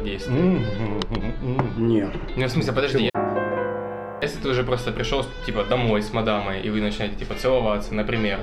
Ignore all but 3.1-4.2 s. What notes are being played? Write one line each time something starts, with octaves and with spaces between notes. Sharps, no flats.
A#1 G#2 F3 F#4
C5
C5
B4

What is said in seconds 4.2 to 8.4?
если ты уже просто пришел, типа, домой с мадамой, и вы начинаете, типа, целоваться, например,